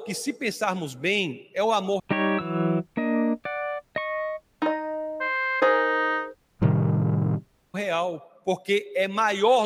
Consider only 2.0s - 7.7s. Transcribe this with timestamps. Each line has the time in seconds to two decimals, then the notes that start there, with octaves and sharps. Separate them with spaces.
2.11 G3 D#4 G4 C#5
2.39 E3 F#3 E6
2.97 A#3 D4 D#5
3.45 D5 F#5
3.96 D#5 C#6
4.62 D#4 D#5
5.21 C5
5.62 D#4 G#4 A#4 C5
6.62 A2 C3 D#3 G3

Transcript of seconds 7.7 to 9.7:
real, porque é maior